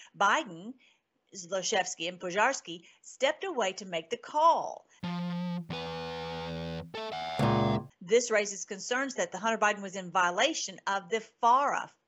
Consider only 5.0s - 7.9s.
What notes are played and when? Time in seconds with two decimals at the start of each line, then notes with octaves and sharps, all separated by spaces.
5.04 F3
5.70 E2 B4
6.95 A4 E5
7.12 E5 F#5
7.39 C#2 A#2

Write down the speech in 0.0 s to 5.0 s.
Biden Zlochevsky and Pozharsky stepped away to make the call.